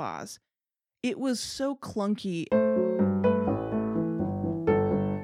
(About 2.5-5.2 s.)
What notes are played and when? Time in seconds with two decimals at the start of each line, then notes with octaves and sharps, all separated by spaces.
2.52 A3 C5
2.76 F#3
2.99 G2
3.24 A3 B4
3.47 A1
3.72 A3
3.95 E3
4.19 G1
4.44 E3
4.67 G1 A4
4.91 G1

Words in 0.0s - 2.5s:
Oz. It was so clunky